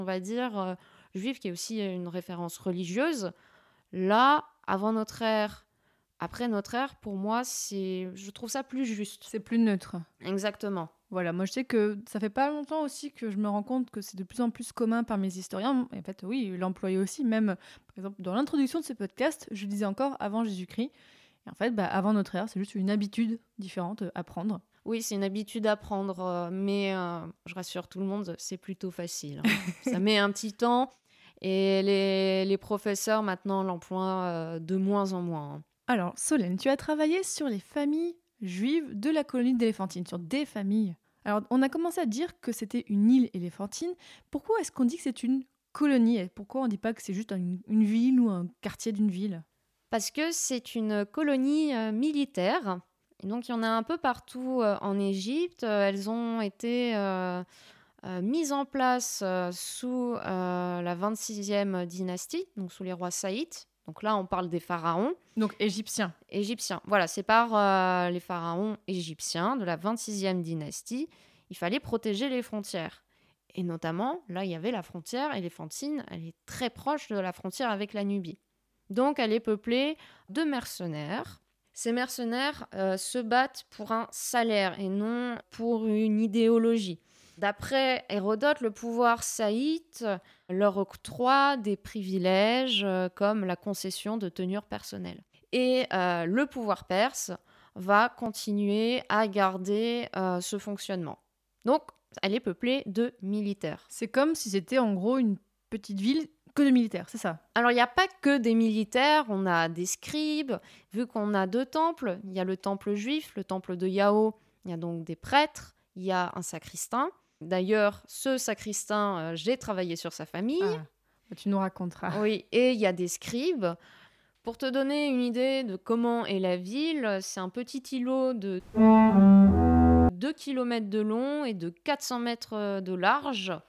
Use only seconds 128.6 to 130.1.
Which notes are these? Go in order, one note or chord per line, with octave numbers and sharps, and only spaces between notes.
A3
G3
E2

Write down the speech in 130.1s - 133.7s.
2 km de long et de 400 mètres de large.